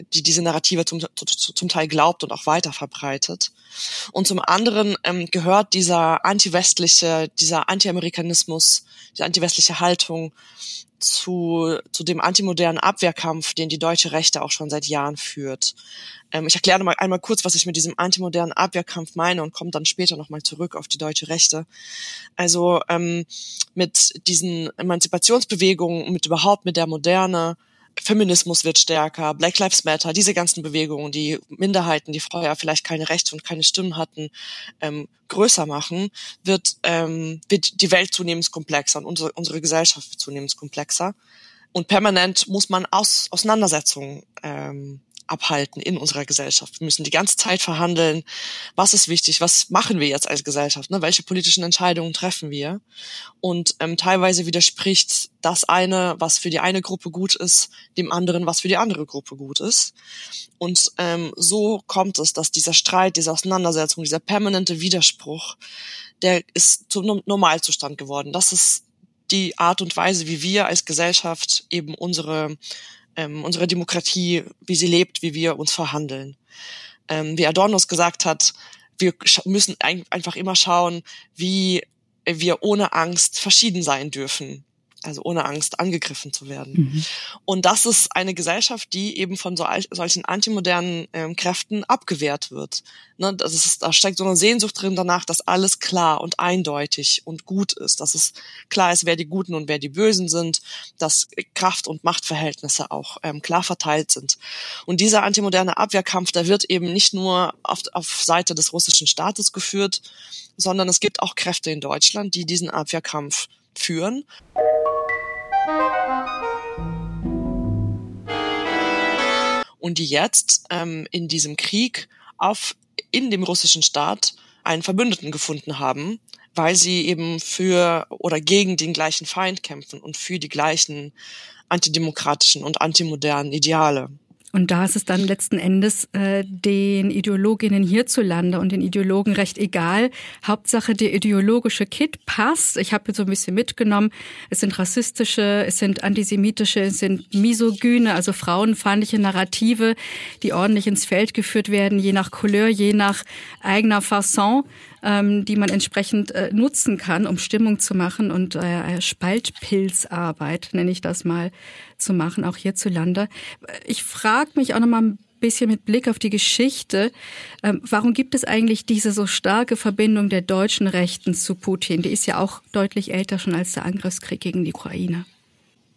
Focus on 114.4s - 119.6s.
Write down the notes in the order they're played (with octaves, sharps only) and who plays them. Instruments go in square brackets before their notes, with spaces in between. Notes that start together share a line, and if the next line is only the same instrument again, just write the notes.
[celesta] A#4 D#5 F#5
C#6
B6
[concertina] G5
D#4
C5
F#5
C4
D#6
A#4
[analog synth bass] G#1 [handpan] E3
[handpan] F#3 B3 E4
[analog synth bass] F1 [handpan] C#4
[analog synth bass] G#2
[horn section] D3 D#3 A#3 G#4
G#2 G3 B3 E4
B3 C#4 A4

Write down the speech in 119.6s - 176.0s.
und die jetzt ähm, in diesem Krieg auf in dem russischen Staat einen Verbündeten gefunden haben, weil sie eben für oder gegen den gleichen Feind kämpfen und für die gleichen antidemokratischen und antimodernen Ideale. Und da ist es dann letzten Endes äh, den Ideologinnen hierzulande und den Ideologen recht egal. Hauptsache der ideologische Kit passt. Ich habe so ein bisschen mitgenommen. Es sind rassistische, es sind antisemitische, es sind misogyne, also frauenfeindliche Narrative, die ordentlich ins Feld geführt werden, je nach Couleur, je nach eigener Fasson ähm, die man entsprechend äh, nutzen kann, um Stimmung zu machen und äh, Spaltpilzarbeit, nenne ich das mal, zu machen, auch hierzulande. Ich frage mich auch noch mal ein bisschen mit Blick auf die Geschichte, ähm, warum gibt es eigentlich diese so starke Verbindung der deutschen Rechten zu Putin? Die ist ja auch deutlich älter schon als der Angriffskrieg gegen die Ukraine.